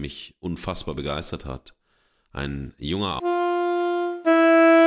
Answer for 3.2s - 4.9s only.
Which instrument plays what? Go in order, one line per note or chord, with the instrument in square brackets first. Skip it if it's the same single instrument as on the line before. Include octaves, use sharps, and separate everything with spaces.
[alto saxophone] F4
E4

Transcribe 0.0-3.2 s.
mich unfassbar begeistert hat ein junger